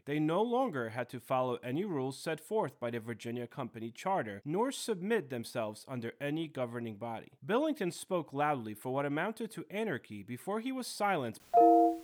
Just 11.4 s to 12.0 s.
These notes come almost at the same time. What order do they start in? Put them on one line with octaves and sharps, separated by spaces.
F5 A#4 E4